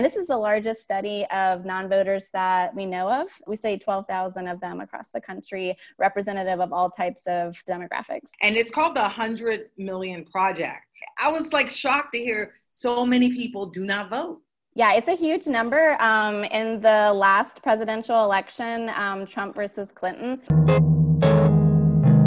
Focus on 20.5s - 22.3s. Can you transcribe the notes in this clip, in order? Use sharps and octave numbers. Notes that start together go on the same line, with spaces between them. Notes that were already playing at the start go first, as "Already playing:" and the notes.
Already playing: E2 D#3
G#4 C5
E2 D#3 G#3 A4 C#5
C3 D#3 G#3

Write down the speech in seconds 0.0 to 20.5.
this is the largest study of non-voters that we know of. We say 12,000 of them across the country, representative of all types of demographics and it's called the 100 Million Project. I was like shocked to hear so many people do not vote. Yeah, it's a huge number. Um, in the last presidential election, um, Trump versus Clinton,